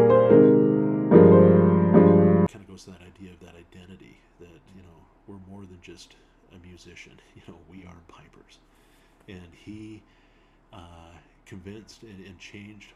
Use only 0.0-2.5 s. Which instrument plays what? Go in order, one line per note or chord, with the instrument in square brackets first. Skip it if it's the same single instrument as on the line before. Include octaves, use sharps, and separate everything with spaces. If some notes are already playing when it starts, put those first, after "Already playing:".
Already playing: [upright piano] A#2 G3 G#4 A#4
C5
C3 D#3 G#3 A#4
G2 F3 G#3 A#4
C5
G2 F3 G#3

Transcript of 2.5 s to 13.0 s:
kind of goes to that idea of that identity that, you know, we're more than just a musician. You know, we are pipers. And he uh, convinced and, and, changed